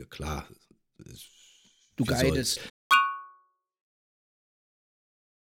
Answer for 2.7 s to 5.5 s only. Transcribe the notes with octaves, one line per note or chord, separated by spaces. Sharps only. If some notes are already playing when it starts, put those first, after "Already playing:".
C#6 D#6 F#6 D7 D#7 F7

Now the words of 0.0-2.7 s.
klar. Du guidest.